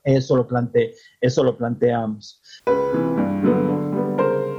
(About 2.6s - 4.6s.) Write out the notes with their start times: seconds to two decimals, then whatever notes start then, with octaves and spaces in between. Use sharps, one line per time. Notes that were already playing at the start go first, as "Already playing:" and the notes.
2.67 C#2 B4
2.92 C3 E3
3.18 G2
3.43 D3 F#3 B3
3.68 D3
3.92 G3 B3
4.18 C#3 A#4 C5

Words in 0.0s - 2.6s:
Eso lo, plante, eso lo planteamos.